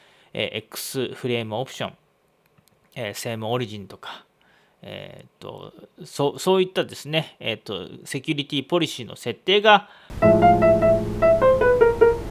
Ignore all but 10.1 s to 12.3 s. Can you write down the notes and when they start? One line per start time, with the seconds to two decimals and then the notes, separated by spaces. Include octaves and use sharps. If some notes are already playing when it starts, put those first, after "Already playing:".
10.22 A2 F3 G#3 E5
10.42 F5
10.62 E5
10.82 E5
11.22 E5
11.42 C5
11.61 B4
11.81 A#4
12.01 A#4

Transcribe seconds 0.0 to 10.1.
え X フレームオプション、えセームオリジンとか、えーと、そそういったですね、えーと、セキュリティポリシーの設定が、